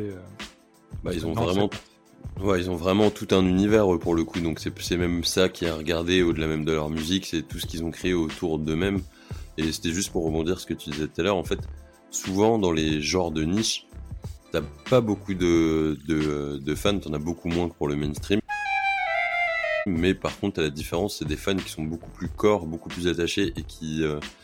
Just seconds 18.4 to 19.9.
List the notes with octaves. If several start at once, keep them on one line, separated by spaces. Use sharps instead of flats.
G#5
G5
G5
F#5
E5
F5
F5
E5
D#5